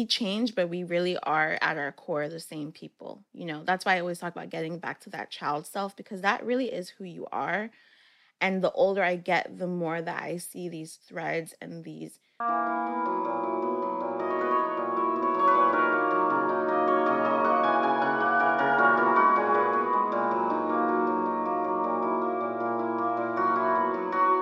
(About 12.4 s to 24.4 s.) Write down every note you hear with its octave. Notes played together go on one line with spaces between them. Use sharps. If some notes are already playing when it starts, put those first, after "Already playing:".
Already playing: A#3
E3
E4
B3
F#3
A#2
E4
B3
F#3
A#2
E4 D#5
C#5
B3 B4
C#5
F#3
A#2
E4 E5
B3
C#5
F#3 C#5
B4
A#2
D#4 A#4
A#3
F#3
C#3
D#4
A#3 D#5
F#3 C#5
C#3 D#5
C#3 D#5
A#3 F#5
E3 G#5
C#3 G#5
C#3 F#5
A#3 F#5
E3 A#4
C#3 A#4
A#2 F#4
B3 E4
G#3 F#4
A#2 G#4
A#2 B4
B3
G#3
A#2
F#3
D#4
A#3
F#3
F#3
D#4
A#3
F#3
A#2
E4
A#3
A#2
A#2
E4
A#3
A#2
F#3 F#4
E4
B3
F#3
F#3 F#4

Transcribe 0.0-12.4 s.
change, but we really are at our core the same people. You know, that's why I always talk about getting back to that child self because that really is who you are. And the older I get, the more that I see these threads and these